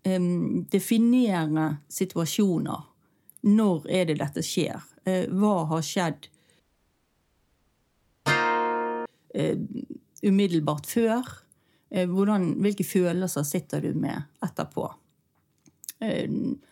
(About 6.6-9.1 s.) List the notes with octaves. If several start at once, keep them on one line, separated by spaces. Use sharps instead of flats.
A#3 D#4 F4 F#4 C5 A#5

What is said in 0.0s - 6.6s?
Eh, definere situasjoner. Når er det dette skjer? Eh, hva har skjedd